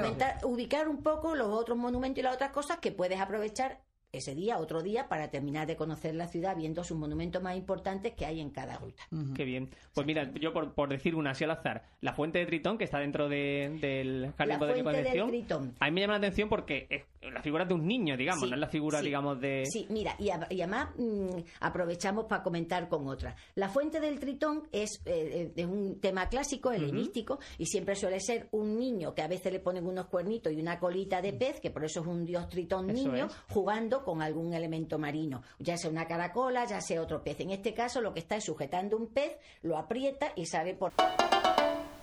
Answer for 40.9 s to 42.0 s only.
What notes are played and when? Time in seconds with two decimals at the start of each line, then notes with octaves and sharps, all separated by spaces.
40.99 E4 F#4
41.19 F4 G4
41.32 F4 G4
41.44 E4 F#4
41.58 D4 E4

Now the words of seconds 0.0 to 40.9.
comentar, ubicar un poco los otros monumentos y las otras cosas que puedes aprovechar ese día, otro día, para terminar de conocer la ciudad viendo sus monumentos más importantes que hay en cada ruta. Qué bien. Pues mira, yo por, por decir una así al azar, la fuente de Tritón, que está dentro de- del Jardín La Botánico fuente de del Concepción, Tritón. a mí me llama la atención porque es la figura de un niño, digamos, Sí, no es la figura, sí, digamos, de... Sí, mira, y, a- y además mm, aprovechamos para comentar con otra. La fuente del tritón es, eh, de un tema clásico, helenístico, y siempre suele ser un niño que a veces le ponen unos cuernitos y una colita de pez, que por eso es un dios tritón Eso niño, es. jugando con algún elemento marino, ya sea una caracola, ya sea otro pez. En este caso lo que está es sujetando un pez, lo aprieta y sale por